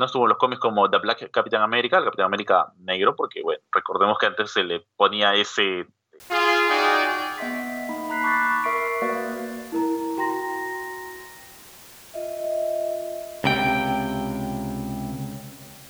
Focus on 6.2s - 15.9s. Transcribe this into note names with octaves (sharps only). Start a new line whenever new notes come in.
F4 G#4
D#4 F#4 G#4 D5 G5 G#5
B3 D#5 E5 C6 B6
A#3 D#4 B5
A#5 B5 F#6 B6 C7
A5 C#6 D6 F#6 G6 A6
A#4 E5 C6 C#6 C7 D7
A#3 F#4 B4 D5 F5
E4 A#4 A#5
F#4 G5 A#5 C6 A#6
F4 D#5 E5
C#2 C3 G5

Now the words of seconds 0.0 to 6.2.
Estuvo en los cómics como The Black Capitán América, el Capitán América negro, porque, bueno, recordemos que antes se le ponía ese,